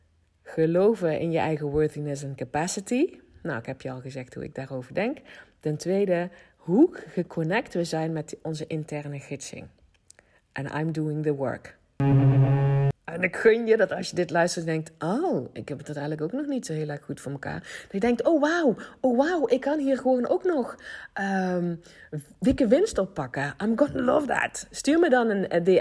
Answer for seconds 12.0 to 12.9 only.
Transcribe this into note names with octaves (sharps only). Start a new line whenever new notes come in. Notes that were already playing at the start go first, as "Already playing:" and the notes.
Already playing: C#3 C#4
C3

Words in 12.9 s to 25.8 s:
En ik gun je dat als je dit luistert en denkt... oh, ik heb het eigenlijk ook nog niet zo heel erg goed voor elkaar. Dat je denkt, oh wauw, oh wauw, ik kan hier gewoon ook nog um, dikke winst oppakken. I'm gonna love that. Stuur me dan een, DM.